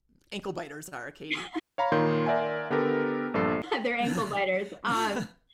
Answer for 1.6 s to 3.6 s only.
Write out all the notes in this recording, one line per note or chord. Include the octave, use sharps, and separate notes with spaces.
C#5 F5 A#5 B5
A#2 D#3 C#5 C6 G6
A#4 D5 E5 F#5 G#5
D3 B3 G4 A4 A#4
A#1 G2 A4 C7